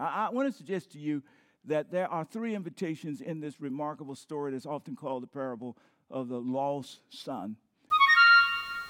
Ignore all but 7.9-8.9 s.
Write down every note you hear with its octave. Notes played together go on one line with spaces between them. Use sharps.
D#6
C#6
A#6
F6